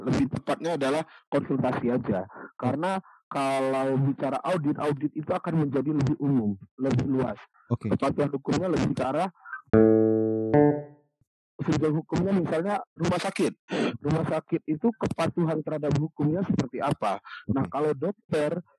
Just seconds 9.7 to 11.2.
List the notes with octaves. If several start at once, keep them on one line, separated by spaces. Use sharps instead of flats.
A2
D3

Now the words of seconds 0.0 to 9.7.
lebih tepatnya adalah konsultasi aja. Karena kalau bicara audit, audit itu akan menjadi lebih umum, lebih luas. Oke. Okay. Kepatuhan hukumnya lebih ke arah